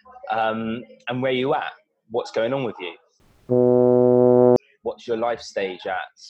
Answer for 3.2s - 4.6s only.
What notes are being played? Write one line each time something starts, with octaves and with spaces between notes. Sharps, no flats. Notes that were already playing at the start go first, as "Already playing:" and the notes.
B2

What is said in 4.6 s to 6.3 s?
what's your life stage at,